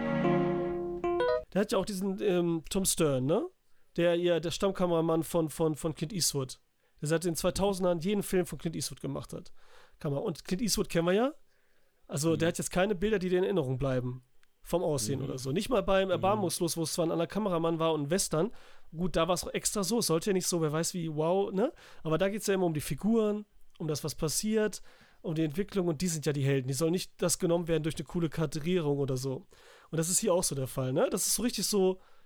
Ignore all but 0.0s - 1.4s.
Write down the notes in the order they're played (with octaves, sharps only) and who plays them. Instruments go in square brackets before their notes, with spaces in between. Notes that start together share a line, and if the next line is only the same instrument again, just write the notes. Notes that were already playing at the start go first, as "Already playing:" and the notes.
Already playing: [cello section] D#3 F#3 A#3 C#4
[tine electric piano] F4
F4
B4
D#5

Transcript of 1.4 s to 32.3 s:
Der hat ja auch diesen ähm, Tom Stern, ne? Der ja der Stammkameramann von, von, von Clint Eastwood. Der seit den 2000ern jeden Film von Clint Eastwood gemacht hat. Kamera. Und Clint Eastwood kennen wir ja. Also, mhm. der hat jetzt keine Bilder, die dir in Erinnerung bleiben vom Aussehen mhm. oder so. Nicht mal beim mhm. Erbarmungslos, wo es zwar ein anderer Kameramann war und Western. Gut, da war es auch extra so. Es sollte ja nicht so, wer weiß wie, wow, ne? Aber da geht es ja immer um die Figuren, um das, was passiert, um die Entwicklung und die sind ja die Helden. Die sollen nicht das genommen werden durch eine coole Kartierierung oder so. Und das ist hier auch so der Fall, ne? Das ist so richtig so,